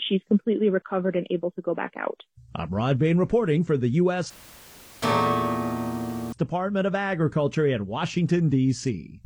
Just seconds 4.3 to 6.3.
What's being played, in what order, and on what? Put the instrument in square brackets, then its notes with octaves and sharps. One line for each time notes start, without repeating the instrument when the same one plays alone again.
[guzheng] E2 A#2 A3 D#4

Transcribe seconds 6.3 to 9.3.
Department of Agriculture in Washington, D.C.